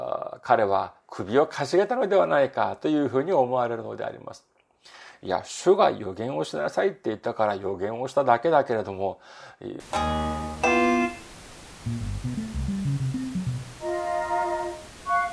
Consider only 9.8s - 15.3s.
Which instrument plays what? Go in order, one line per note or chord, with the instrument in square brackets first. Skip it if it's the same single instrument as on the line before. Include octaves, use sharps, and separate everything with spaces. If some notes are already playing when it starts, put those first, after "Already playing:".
[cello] D#2 [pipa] G3 G#3 G#4
[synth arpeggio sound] B3 E4 [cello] F4 [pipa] G4 [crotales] E7
[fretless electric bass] A#2
G1
B2
A3
C2
G3
C#3
C3
C4
F#3
B2
[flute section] F4 D#5 A#5
F5 C#6 F#6